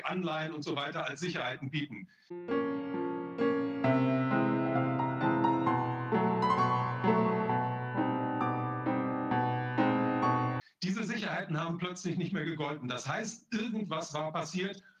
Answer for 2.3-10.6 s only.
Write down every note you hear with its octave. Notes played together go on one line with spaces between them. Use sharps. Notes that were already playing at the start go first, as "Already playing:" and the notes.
Already playing: F3
A#3 C#4
F3
A#3 C#4
C3 E5
E3 G#3 C4
E5
C3 F5
A#5
E3 G#3 C4 A5
A#5
B2 C6
F#3 A3
B5
C6
B2 C#6
F#3 A3
B2
G3 C4 D#4
B2 D6
G3 C4 D#4
B2
G#3 C4 D#4
B2 C#6